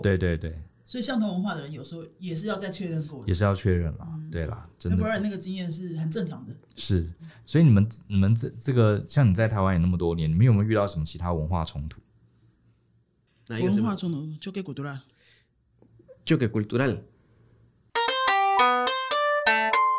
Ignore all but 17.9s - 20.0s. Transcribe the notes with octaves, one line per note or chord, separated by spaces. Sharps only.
A#4
C5
G4
B3
C5
D5
A3
C6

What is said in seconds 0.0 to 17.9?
对对对。所以相同文化的人有时候也是要再确认过，也是要确认了，嗯、对啦，真的。不然那个经验是很正常的。是，所以你们你们这这个像你在台湾也那么多年，你们有没有遇到什么其他文化冲突？文化冲突就给古都了，就给古都了。